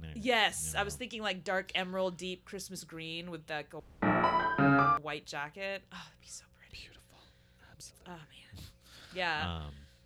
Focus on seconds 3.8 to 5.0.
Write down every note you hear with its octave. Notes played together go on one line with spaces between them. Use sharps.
A#1
B5
G6
C#3
D6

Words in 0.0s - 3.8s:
or, Yes, you I was thinking like dark emerald, deep Christmas green with like a